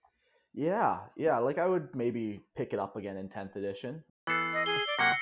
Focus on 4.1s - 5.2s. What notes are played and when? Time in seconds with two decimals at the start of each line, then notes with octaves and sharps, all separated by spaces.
4.27 E3 B3 A4 E6 C7
4.53 D#5
4.66 G#4 G7
4.87 D5
4.99 C3 F#3 A#3 F#5 A#6 C#7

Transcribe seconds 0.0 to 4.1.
Yeah, yeah. Like I would maybe pick it up again in tenth edition.